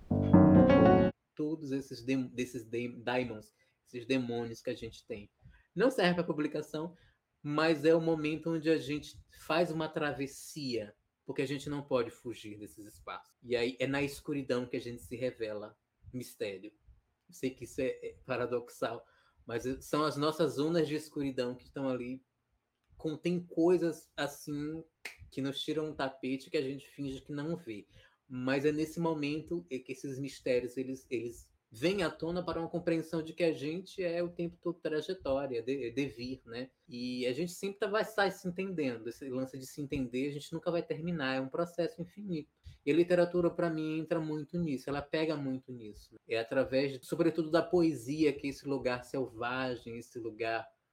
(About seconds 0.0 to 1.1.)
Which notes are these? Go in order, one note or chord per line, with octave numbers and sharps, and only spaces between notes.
G1
F#2 D#3
B1 C4
C#4
A2 F#3
F#4